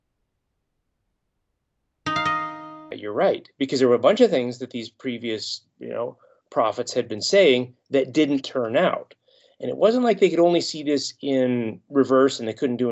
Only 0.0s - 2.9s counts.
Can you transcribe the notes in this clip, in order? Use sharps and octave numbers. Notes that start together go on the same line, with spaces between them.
D#4
F5
D#5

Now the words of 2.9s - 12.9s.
you're right," because there were a bunch of things that these previous, you know, prophets had been saying that didn't turn out. And it wasn't like they could only see this in reverse and they couldn't do